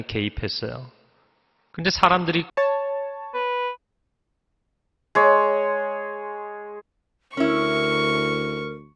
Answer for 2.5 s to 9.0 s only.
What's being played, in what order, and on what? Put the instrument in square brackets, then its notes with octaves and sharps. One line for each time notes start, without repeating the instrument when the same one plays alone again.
[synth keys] C#5 A5
[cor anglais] B4
[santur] G#3 C#5
[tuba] D2 [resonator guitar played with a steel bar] C#4 E4 [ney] A#4 [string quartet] C#6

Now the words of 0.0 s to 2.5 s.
개입했어요. 근데 사람들이